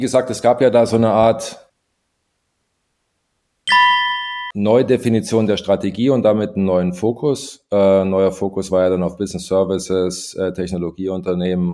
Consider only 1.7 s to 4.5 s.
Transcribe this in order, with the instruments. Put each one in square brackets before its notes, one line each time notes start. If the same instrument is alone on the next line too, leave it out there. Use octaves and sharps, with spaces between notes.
[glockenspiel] B5 A6 B6 G7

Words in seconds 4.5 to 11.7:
Neudefinition der Strategie und damit einen neuen Fokus. Äh, neuer Fokus war ja dann auf Business Services, äh, Technologieunternehmen